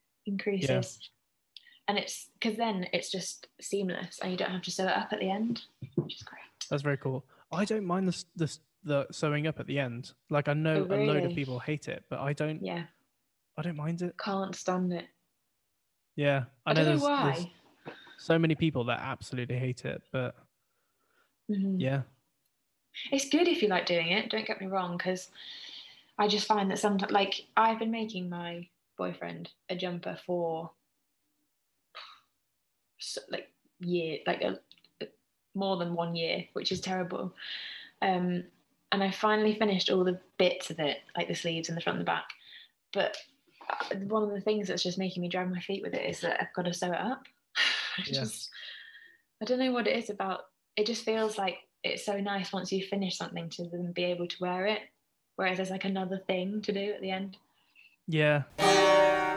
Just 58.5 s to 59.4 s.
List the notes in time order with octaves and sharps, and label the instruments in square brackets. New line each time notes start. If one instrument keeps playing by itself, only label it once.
[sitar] D#3 F#3 G4 [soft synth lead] D5